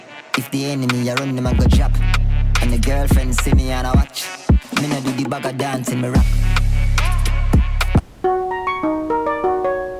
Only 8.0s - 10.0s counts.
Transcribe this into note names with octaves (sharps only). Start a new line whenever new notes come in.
F#4
A#5
C#6
D#4
A#4
D5
F#4
C#5